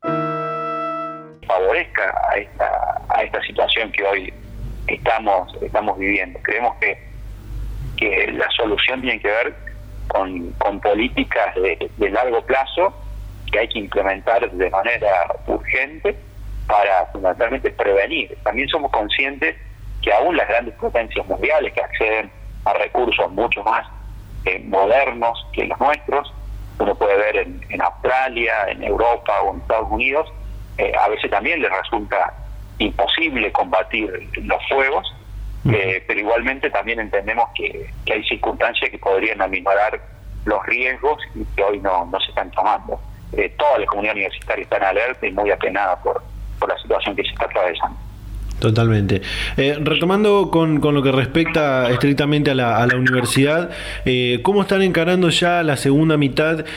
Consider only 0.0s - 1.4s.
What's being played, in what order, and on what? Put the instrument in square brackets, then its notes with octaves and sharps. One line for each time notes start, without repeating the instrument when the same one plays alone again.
[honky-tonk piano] D#3 A#3 E4 [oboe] E5